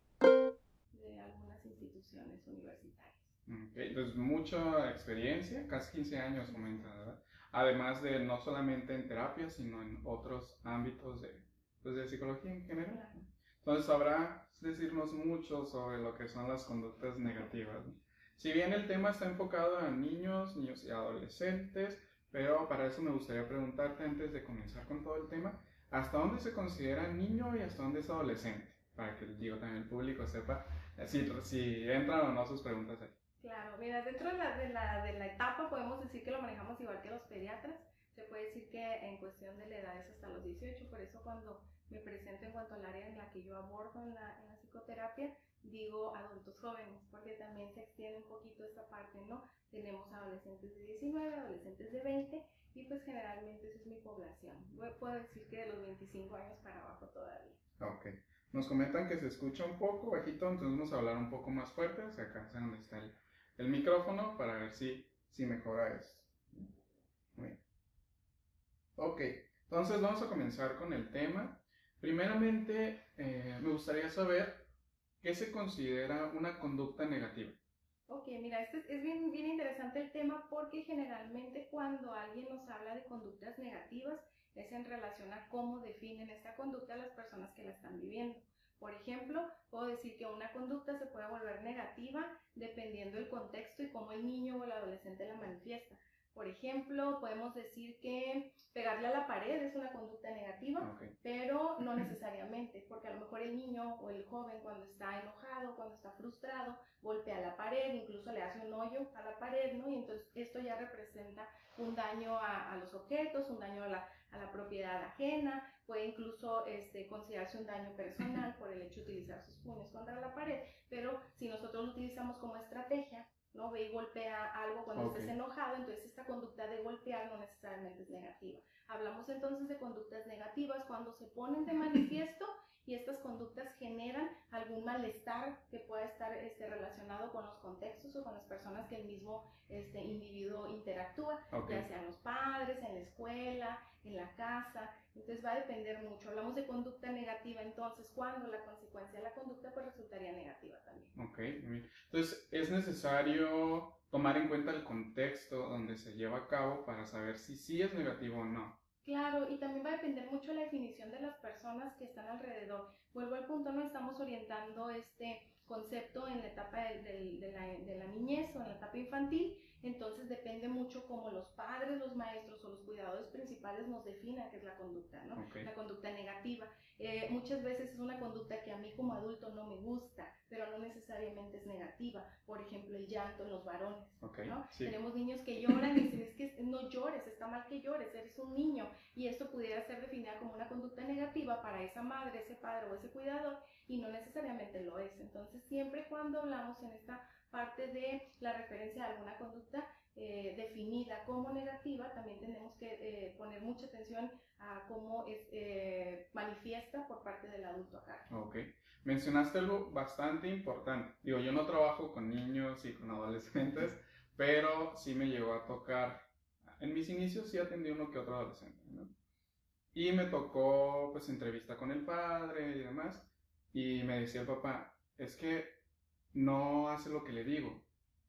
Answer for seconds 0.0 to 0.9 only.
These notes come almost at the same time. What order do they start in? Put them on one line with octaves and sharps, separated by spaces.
C4 C5 A#4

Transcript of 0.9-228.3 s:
de algunas instituciones universitarias. entonces mucha experiencia, casi 15 años comenta, ¿verdad? Además de no solamente en terapia, sino en otros ámbitos de, pues, de psicología en general. Entonces sabrá decirnos mucho sobre lo que son las conductas negativas. Si bien el tema está enfocado a niños, niños y adolescentes, pero para eso me gustaría preguntarte antes de comenzar con todo el tema, ¿hasta dónde se considera niño y hasta dónde es adolescente? Para que digo, también el público sepa si, si entran o no sus preguntas ahí. Claro, mira, dentro de la, de, la, de la etapa podemos decir que lo manejamos igual que los pediatras. Se puede decir que en cuestión de la edad es hasta los 18, por eso cuando me presento en cuanto al área en la que yo abordo en la, en la psicoterapia, digo adultos jóvenes, porque también se extiende un poquito esta parte, ¿no? Tenemos adolescentes de 19, adolescentes de 20, y pues generalmente esa es mi población. Puedo decir que de los 25 años para abajo todavía. Ok. Nos comentan que se escucha un poco bajito, entonces vamos a hablar un poco más fuerte, o sea, acá es donde está el, micrófono para ver si, si mejora esto. Muy bien. Ok, entonces vamos a comenzar con el tema. Primeramente, eh, me gustaría saber qué se considera una conducta negativa. Ok, mira, este es bien, bien interesante el tema porque generalmente cuando alguien nos habla de conductas negativas, es en relación a cómo definen esta conducta las personas que la están viviendo. Por ejemplo, puedo decir que una conducta se puede volver negativa dependiendo del contexto y cómo el niño o el adolescente la manifiesta. Por ejemplo, podemos decir que pegarle a la pared es una conducta negativa, pero no necesariamente, porque a lo mejor el niño o el joven cuando está enojado, cuando está frustrado, golpea la pared, incluso le hace un hoyo a la pared, ¿no? Y entonces esto ya representa un daño a, a los objetos, un daño a la, a la propiedad ajena, puede incluso este, considerarse un daño personal por el hecho de utilizar sus puños contra la pared, pero si nosotros lo utilizamos como estrategia, ¿no? Ve y golpea algo cuando estés enojado, entonces esta conducta de golpear no necesariamente es negativa. Hablamos entonces de conductas negativas cuando se ponen de manifiesto y estas conductas generan algún malestar que pueda estar este, relacionado con los contextos o con las personas que el mismo este, individuo interactúa, ya sean los padres, en la escuela, en la casa. Entonces va a depender mucho. Hablamos de conducta negativa, entonces cuando la consecuencia de la conducta pues resultaría negativa también. Ok, entonces es necesario tomar en cuenta el contexto donde se lleva a cabo para saber si sí es negativo o no. Claro, y también va a depender mucho la definición de las personas que están alrededor. Vuelvo al punto, no estamos orientando este concepto en la etapa de, la, de, la, niñez o en la etapa infantil, entonces depende mucho cómo los padres, los maestros o los cuidadores principales nos definan qué es la conducta, ¿no? La conducta negativa. Eh, muchas veces es una conducta que a mí como adulto no me gusta, pero no necesariamente es negativa. Por ejemplo, el llanto en los varones, ¿no? Tenemos niños que lloran y dicen, es que no llores, está mal que llores, eres un niño. Y esto pudiera ser definida como una conducta negativa para esa madre, ese padre o ese cuidador, y no necesariamente lo es. Entonces, siempre cuando hablamos en esta parte de la referencia a alguna conducta eh, definida como negativa, también tenemos que eh, poner mucha atención a cómo es eh, manifiesta por parte del adulto acá. Ok. Mencionaste algo bastante importante. Digo, yo no trabajo con niños y con adolescentes, pero sí me llegó a tocar. En mis inicios sí atendí uno que otro adolescente, ¿no? Y me tocó, pues, entrevista con el padre y demás. Y me decía el papá, es que no hace lo que le digo.